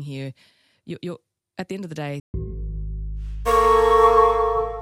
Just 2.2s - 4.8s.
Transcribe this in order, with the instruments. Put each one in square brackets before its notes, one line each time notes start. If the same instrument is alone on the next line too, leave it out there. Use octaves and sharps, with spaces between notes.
[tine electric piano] G#1
[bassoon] A#3 [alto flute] A4 [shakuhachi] C#6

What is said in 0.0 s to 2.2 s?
here. You're, you're at the end of the day,